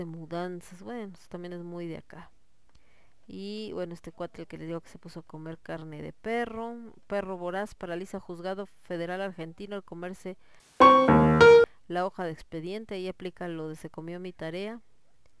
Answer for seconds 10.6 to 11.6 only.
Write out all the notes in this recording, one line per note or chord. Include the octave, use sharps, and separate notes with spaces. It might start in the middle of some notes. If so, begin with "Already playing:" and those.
C4 C#6
D#2
A#4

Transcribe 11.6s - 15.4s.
la hoja de expediente. Ahí aplica lo de se comió mi tarea.